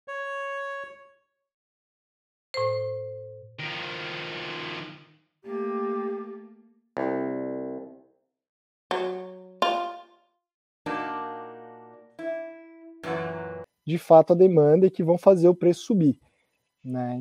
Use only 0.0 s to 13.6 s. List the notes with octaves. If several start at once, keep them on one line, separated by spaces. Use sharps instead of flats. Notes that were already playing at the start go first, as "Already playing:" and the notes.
C#5
A2 C5
D#3 F3
A3 A#3 G4
C2
F#3
F4
A#2 A#3 D4 D#4 F#4
E4
F#2 A#2 E3 F#3 F#5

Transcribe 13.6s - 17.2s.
de fato a demanda e que vão fazer o preço subir. Né?